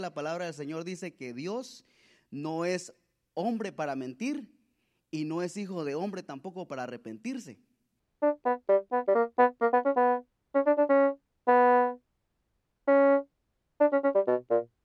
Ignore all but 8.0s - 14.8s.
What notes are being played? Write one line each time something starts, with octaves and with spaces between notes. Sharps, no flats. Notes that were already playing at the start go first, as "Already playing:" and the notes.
D4
B3
G3
B3
G3
A#3
B3
A#3
B3
C#4
B3
C#4
D4
D4
C#4
B3
C#4
D4
C#4
C#4
G3
B2
A#2